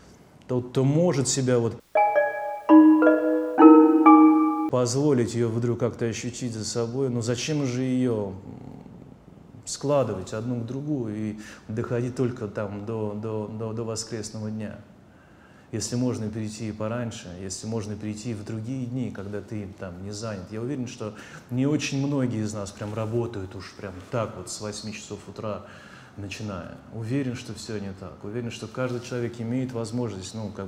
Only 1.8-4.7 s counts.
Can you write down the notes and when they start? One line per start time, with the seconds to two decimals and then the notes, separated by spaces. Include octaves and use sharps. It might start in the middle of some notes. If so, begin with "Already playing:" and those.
1.95 D#5 G#5
2.16 D5
2.69 D#4 D5 B5
3.02 B4 D#5
3.58 C#4 D#4 E4 A#4
4.06 D#4 G#5 D6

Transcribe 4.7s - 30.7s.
позволить ее вдруг как-то ощутить за собой, но зачем же ее складывать одну к другую и доходить только там до, до, до, до воскресного дня? Если можно перейти пораньше, если можно перейти в другие дни, когда ты там не занят. Я уверен, что не очень многие из нас прям работают уж прям так вот с 8 часов утра начиная. Уверен, что все не так. Уверен, что каждый человек имеет возможность, ну, как